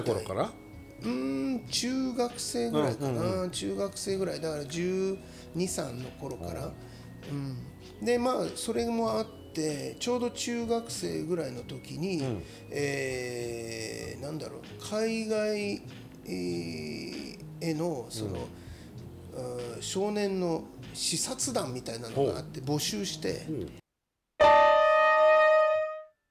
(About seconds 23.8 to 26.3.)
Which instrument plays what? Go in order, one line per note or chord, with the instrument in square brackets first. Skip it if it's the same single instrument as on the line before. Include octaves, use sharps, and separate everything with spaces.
[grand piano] D5 A5 [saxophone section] D#5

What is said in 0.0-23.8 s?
い頃から？うーん中学生ぐらいかな、中学生ぐらい。だから1 2歳の頃から、うん、でまあそれもあってちょうど中学生ぐらいの時に、えーなんだろう海外、えーへのその、うん。少年の視察団みたいなのがあって募集して、